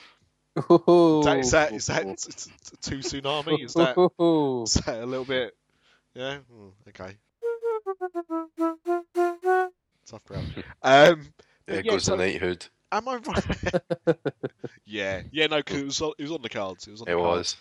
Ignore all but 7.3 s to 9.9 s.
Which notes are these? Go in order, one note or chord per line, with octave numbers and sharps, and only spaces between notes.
A#4
A#4
A4
G4
F#4
F4
E4
E4
F4
F4
F#4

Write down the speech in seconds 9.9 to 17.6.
Tough crowd. Um, Yeah, But it goes so- the knighthood. am I right? yeah. Yeah. No, 'cause it was on, it was on the cards. It was on It the cards.